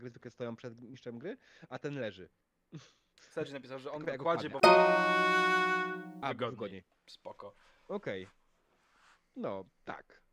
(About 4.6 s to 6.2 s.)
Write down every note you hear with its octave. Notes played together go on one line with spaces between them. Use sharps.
F3 F#3 D#4 F#4 D#5 D#7